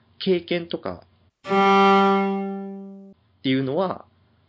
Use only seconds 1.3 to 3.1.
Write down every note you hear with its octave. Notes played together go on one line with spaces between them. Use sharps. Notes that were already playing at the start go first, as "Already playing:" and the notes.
G3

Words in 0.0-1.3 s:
経験とか